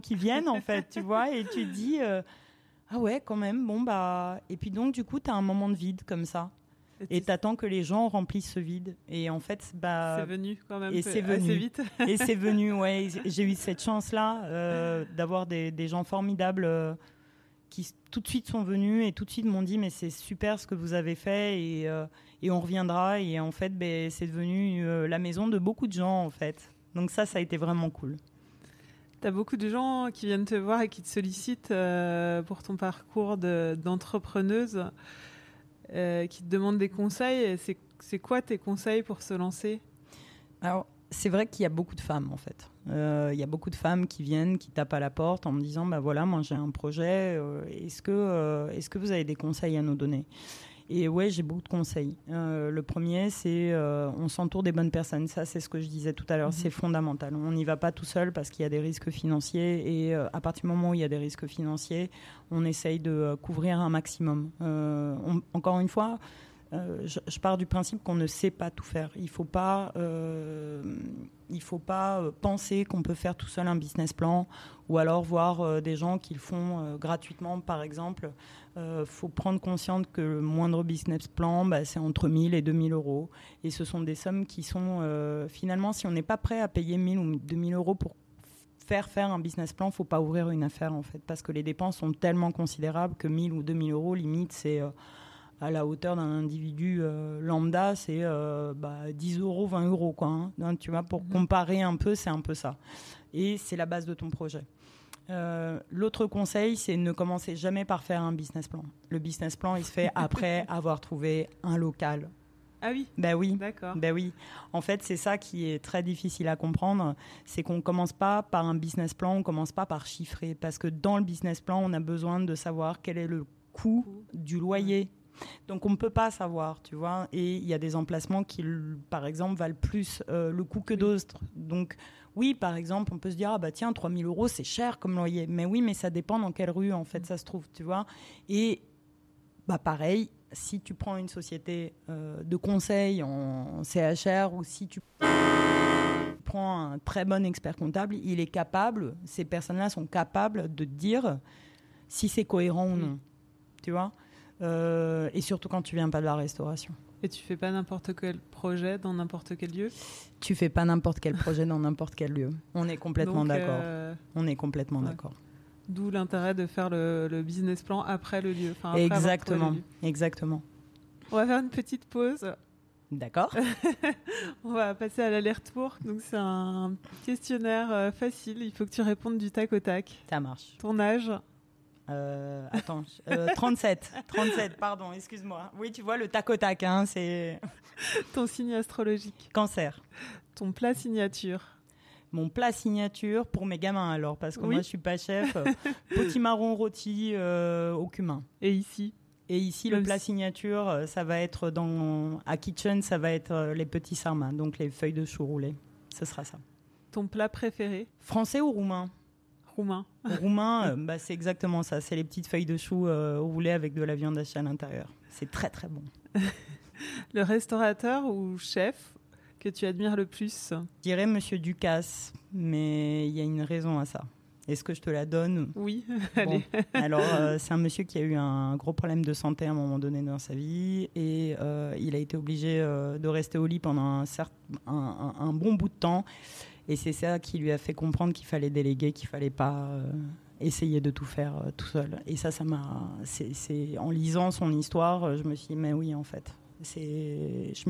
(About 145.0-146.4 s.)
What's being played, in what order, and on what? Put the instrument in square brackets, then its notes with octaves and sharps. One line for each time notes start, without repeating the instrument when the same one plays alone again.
[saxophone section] F2 C#3 E3 D#4